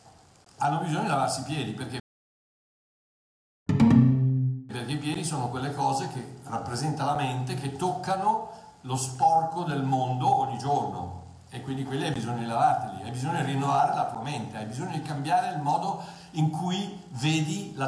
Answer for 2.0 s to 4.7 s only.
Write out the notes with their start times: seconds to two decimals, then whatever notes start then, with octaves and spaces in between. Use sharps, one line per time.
3.69 C#3
3.80 A#3
3.90 C3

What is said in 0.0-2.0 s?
hanno bisogno di lavarsi i piedi, perché?